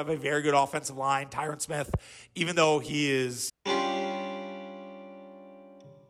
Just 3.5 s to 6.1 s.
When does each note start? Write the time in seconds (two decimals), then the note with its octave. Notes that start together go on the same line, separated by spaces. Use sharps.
3.66 G3 C#4 D4 F4 G4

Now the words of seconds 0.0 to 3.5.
have a very good offensive line. Tyron Smith, even though he is,